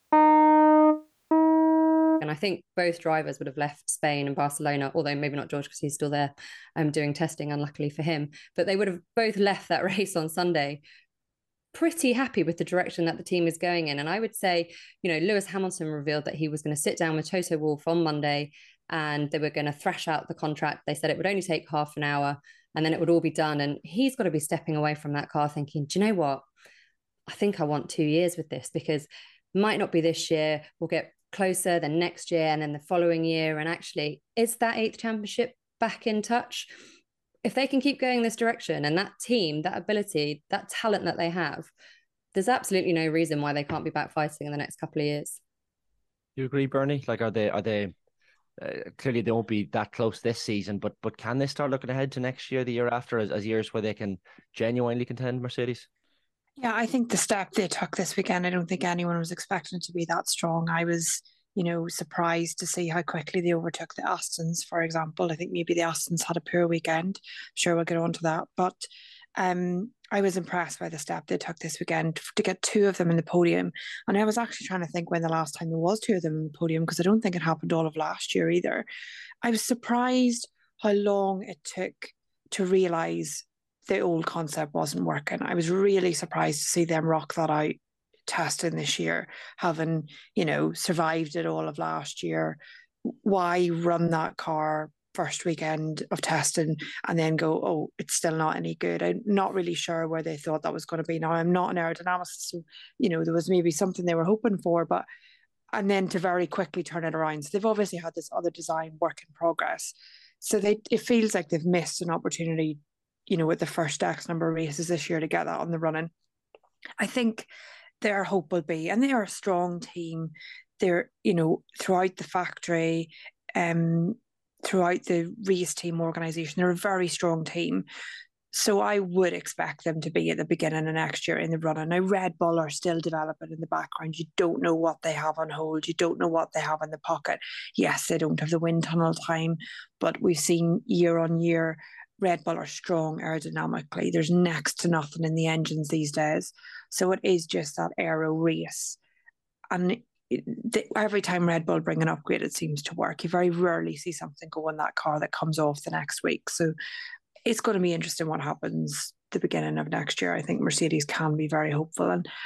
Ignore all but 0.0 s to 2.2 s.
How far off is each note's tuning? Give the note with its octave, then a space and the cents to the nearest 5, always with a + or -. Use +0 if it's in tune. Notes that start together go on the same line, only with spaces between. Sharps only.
D#4 -20
D#4 +40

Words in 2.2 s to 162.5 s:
And I think both drivers would have left Spain and Barcelona, although maybe not George because he's still there um, doing testing, unluckily for him. But they would have both left that race on Sunday pretty happy with the direction that the team is going in. And I would say, you know, Lewis Hamilton revealed that he was going to sit down with Toto Wolff on Monday and they were going to thrash out the contract. They said it would only take half an hour and then it would all be done. And he's got to be stepping away from that car thinking, do you know what? I think I want two years with this because might not be this year. We'll get closer then next year and then the following year. And actually, is that eighth championship back in touch? if they can keep going this direction and that team, that ability, that talent that they have, there's absolutely no reason why they can't be back fighting in the next couple of years. You agree, Bernie? Like, are they are they uh, clearly they won't be that close this season, but but can they start looking ahead to next year, the year after, as, as years where they can genuinely contend Mercedes? Yeah, I think the step they took this weekend, I don't think anyone was expecting it to be that strong. I was you know, surprised to see how quickly they overtook the Astons, for example. I think maybe the Astons had a poor weekend. I'm sure we'll get on to that. But um, I was impressed by the step they took this weekend to get two of them in the podium. And I was actually trying to think when the last time there was two of them in the podium because I don't think it happened all of last year either. I was surprised how long it took to realize the old concept wasn't working. I was really surprised to see them rock that out testing this year, having, you know, survived it all of last year. Why run that car first weekend of testing and then go, oh, it's still not any good. I'm not really sure where they thought that was going to be. Now, I'm not an aerodynamicist, so, you know, there was maybe something they were hoping for, but, and then to very quickly turn it around. So they've obviously had this other design work in progress. So they, it feels like they've missed an opportunity, you know, with the first X number of races this year to get that on the running. I think their hope will be. And they are a strong team. They're, you know, throughout the factory, um, throughout the race team organization, they're a very strong team. So I would expect them to be at the beginning of next year in the running. Now Red Bull are still developing in the background. You don't know what they have on hold. You don't know what they have in the pocket. Yes, they don't have the wind tunnel time, but we've seen year on year Red Bull are strong aerodynamically. There's next to nothing in the engines these days. So it is just that aero race. And every time Red Bull bring an upgrade, it seems to work. You very rarely see something go in that car that comes off the next week. So it's going to be interesting what happens the beginning of next year. I think Mercedes can be very hopeful. And